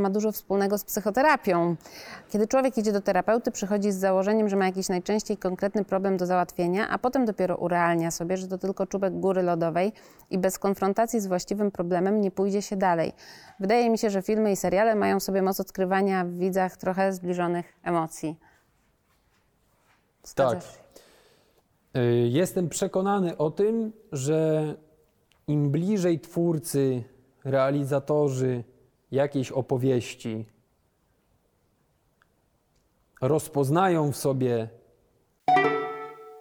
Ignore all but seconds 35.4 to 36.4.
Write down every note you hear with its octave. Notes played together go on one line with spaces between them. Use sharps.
F#5
G4
A4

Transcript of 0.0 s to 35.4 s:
ma dużo wspólnego z psychoterapią. Kiedy człowiek idzie do terapeuty, przychodzi z założeniem, że ma jakiś najczęściej konkretny problem do załatwienia, a potem dopiero urealnia sobie, że to tylko czubek góry lodowej i bez konfrontacji z właściwym problemem nie pójdzie się dalej. Wydaje mi się, że filmy i seriale mają sobie moc odkrywania w widzach trochę zbliżonych emocji. Zgadzasz się? Y, Jestem przekonany o tym, że im bliżej twórcy, realizatorzy jakiejś opowieści rozpoznają w sobie